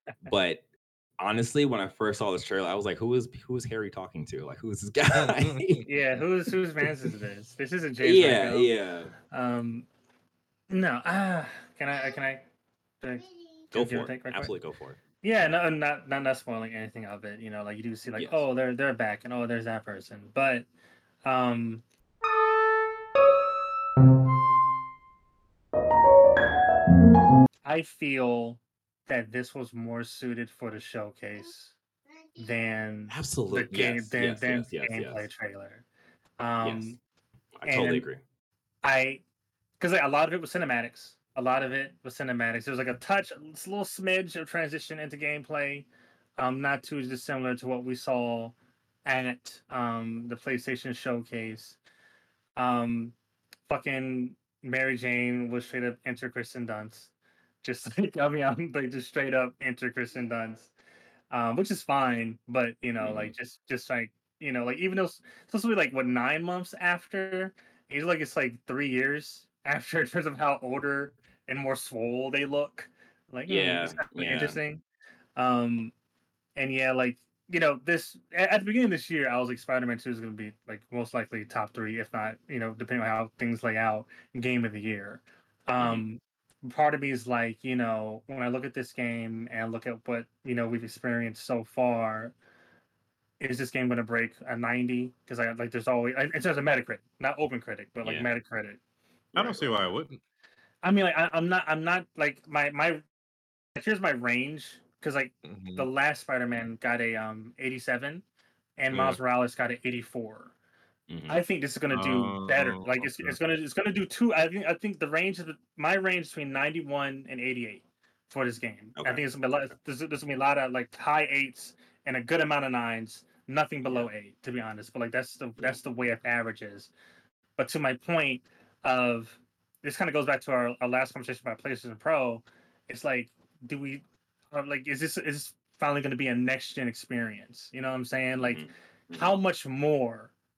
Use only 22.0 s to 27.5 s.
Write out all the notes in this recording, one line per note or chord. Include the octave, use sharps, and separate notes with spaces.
A4 D#6
C#5 D#6 E6
C3
C6
D#5
A#5
C#5
D5
G#6
F#5
E5
F2
A#3
G#5
C3